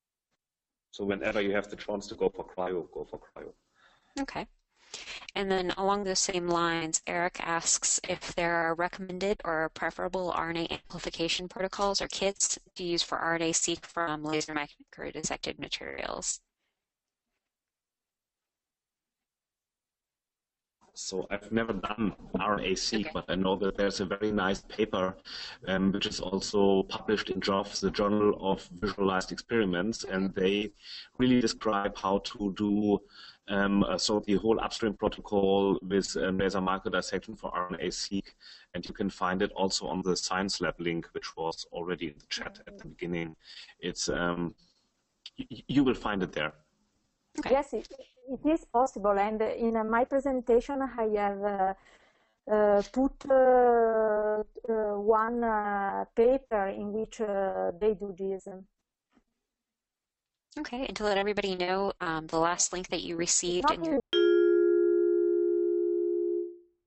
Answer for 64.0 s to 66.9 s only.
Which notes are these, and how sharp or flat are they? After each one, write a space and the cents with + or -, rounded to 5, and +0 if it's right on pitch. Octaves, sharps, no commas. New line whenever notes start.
F4 +0 G#4 +0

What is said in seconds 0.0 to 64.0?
So whenever you have the chance to go for cryo, go for cryo. Okay. And then along those same lines, Eric asks if there are recommended or preferable RNA amplification protocols or kits to use for RNA-seq from laser microdissected materials. So I've never done RNA-seq, okay. but I know that there's a very nice paper um, which is also published in JOVE, the Journal of Visualized Experiments, and they really describe how to do um, so the whole upstream protocol with um, laser microdissection for RNA-seq, and you can find it also on the Science Lab link, which was already in the chat at the beginning. It's um, you will find it there. Okay. Yes, it, it is possible, and in uh, my presentation, I have. Uh, uh, put uh, uh one uh, paper in which they do this. Okay, and to let everybody know, um, the last link that you received in your